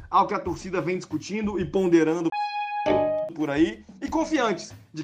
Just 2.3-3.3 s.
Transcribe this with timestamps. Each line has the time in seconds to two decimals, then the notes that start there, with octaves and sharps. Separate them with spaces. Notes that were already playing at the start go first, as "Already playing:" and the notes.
2.32 G#5
2.86 D2 G2 D4 D#5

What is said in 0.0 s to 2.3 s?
ao que a torcida vem discutindo e ponderando